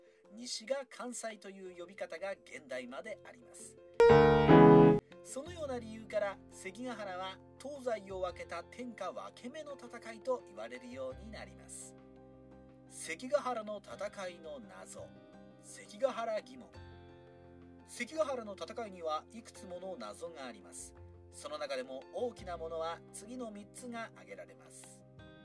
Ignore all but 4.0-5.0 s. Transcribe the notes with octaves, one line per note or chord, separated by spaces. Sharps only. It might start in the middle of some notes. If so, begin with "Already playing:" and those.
Already playing: A#4
D2
C#3 E3 G#3 B3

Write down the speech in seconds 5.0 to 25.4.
そのような理由から関ヶ原は東西を分けた天下分け目の戦いと言われるようになります。関ヶ原の戦いの謎関ヶ原疑問関ヶ原の戦いにはいくつもの謎があります。その中でも大きなものは次の3つが挙げられます。